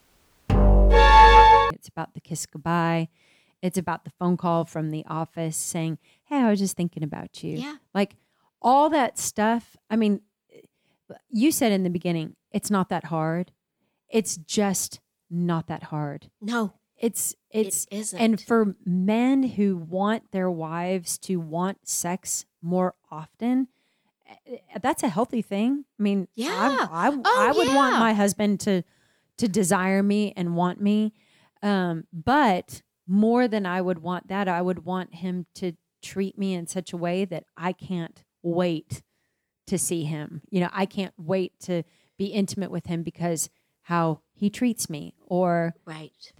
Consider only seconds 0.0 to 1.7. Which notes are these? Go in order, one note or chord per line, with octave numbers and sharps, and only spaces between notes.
G1
A#4 C#5 A5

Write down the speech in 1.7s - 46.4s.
It's about the kiss goodbye. It's about the phone call from the office saying, Hey, I was just thinking about you. Yeah. Like all that stuff. I mean, you said in the beginning, it's not that hard. It's just not that hard. No, It's it's isn't. and for men who want their wives to want sex more often, eh, that's a healthy thing. I mean, Yeah. I, I, Oh, I would want my husband to to desire me and want me, um, but more than I would want that, I would want him to treat me in such a way that I can't wait to see him. You know, I can't wait to be intimate with him because how he treats me or right.